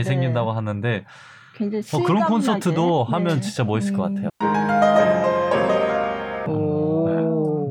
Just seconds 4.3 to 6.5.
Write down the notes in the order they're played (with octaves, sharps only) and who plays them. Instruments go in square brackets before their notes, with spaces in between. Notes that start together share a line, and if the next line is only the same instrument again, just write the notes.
[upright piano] G#2 D#3 G#3 A#5
G#5
F5
D#5
F#2 C#3 F3 D#5
C5
C#2 C3 F#3 A#3 C#5
D#5
F5